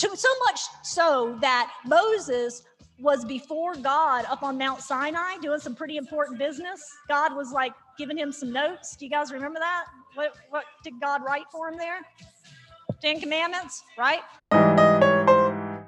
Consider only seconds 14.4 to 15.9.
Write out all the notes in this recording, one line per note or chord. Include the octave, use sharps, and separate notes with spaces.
G#2 E3 G3 D#5
D#5
C#5
C5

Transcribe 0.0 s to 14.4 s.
To so much so that Moses was before God up on Mount Sinai doing some pretty important business. God was like giving him some notes. Do you guys remember that? What, what did God write for him there? Ten Commandments, right?